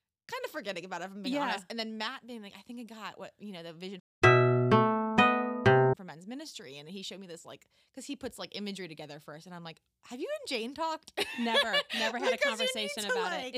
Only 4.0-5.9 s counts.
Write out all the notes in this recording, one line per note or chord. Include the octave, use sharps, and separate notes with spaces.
B2 E5
A3
B3 D#5
C3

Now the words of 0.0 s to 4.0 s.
kind of forgetting about it. If I'm being Yeah. honest, and then Matt being like, I think I got what you know the vision